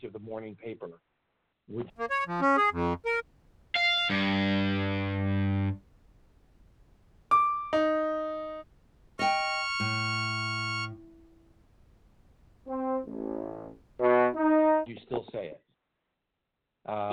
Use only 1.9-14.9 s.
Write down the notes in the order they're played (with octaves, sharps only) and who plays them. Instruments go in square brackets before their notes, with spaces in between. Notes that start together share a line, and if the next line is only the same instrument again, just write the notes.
[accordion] A#3
C#5
F3
C#4
G#4
F2
A#4
[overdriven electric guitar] F5
G2
[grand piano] D6
D#4
[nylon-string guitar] D#5 G5 [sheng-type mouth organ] C#6 F6
[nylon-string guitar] A2
[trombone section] C4
A1
B2
D#4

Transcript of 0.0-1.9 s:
of the morning paper, would